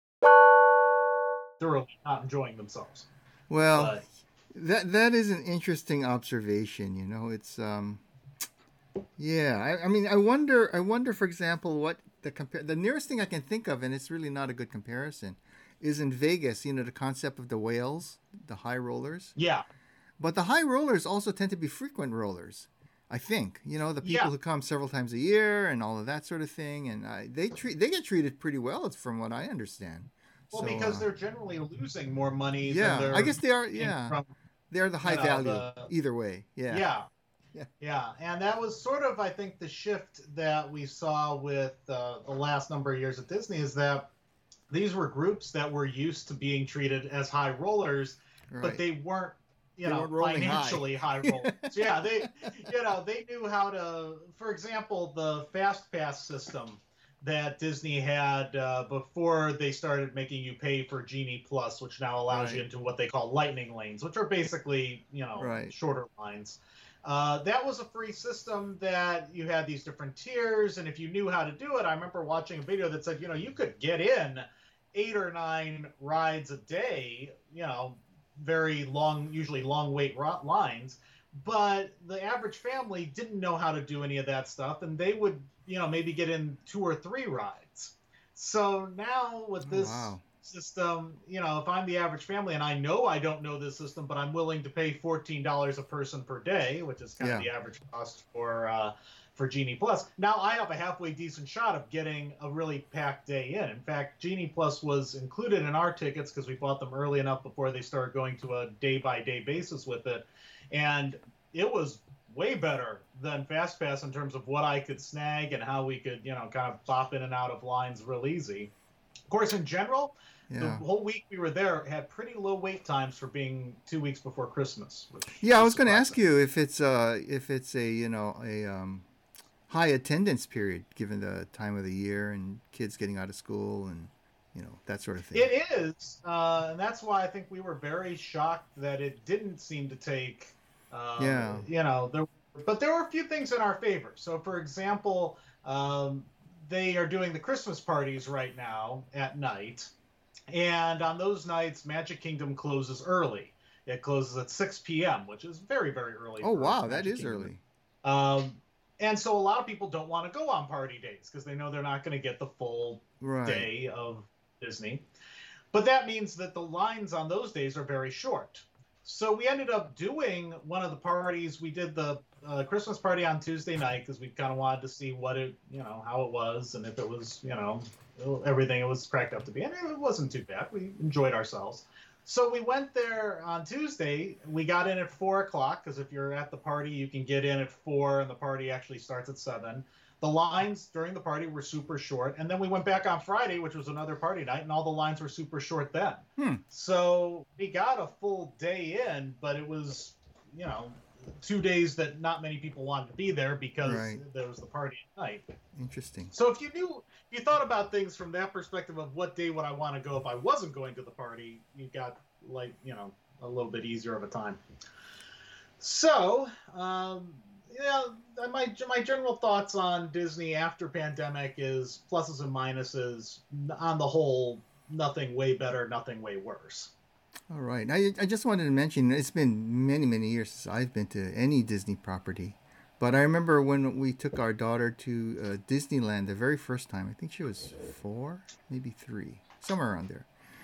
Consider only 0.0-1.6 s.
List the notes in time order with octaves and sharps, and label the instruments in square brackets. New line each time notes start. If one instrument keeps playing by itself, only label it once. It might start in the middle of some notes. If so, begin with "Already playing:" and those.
[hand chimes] B4 D5 A5 C#6 F#6